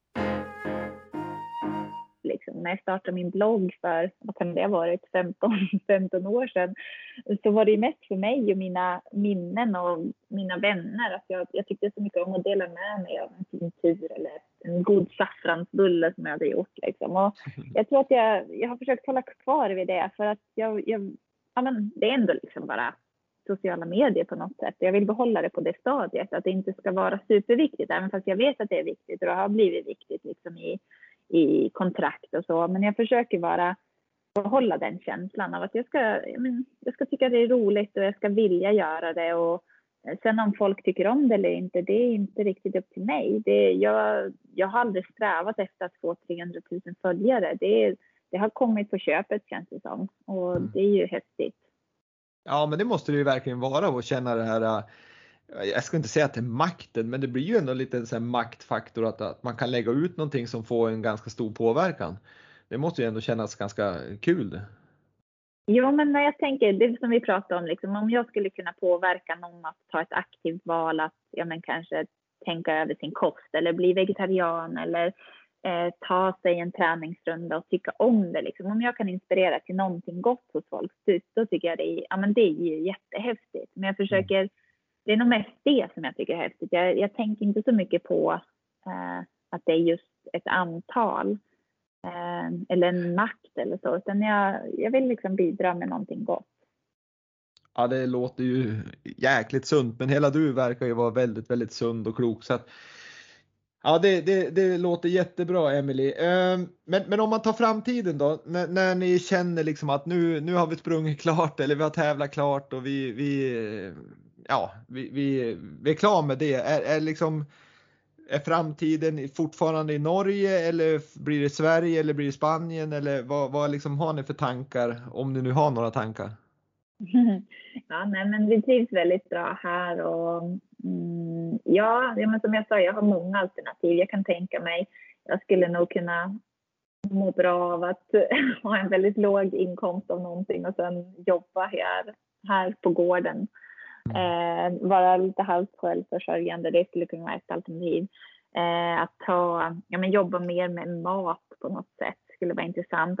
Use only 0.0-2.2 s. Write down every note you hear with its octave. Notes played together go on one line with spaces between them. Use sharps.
F1 F2 F3 G#3 D#4 G#4
F1 F2 F3 G#3 D#4
G#1 G#2 D#3 G#3 F4 A#5
G#1 G#2 D#3 G#3 F4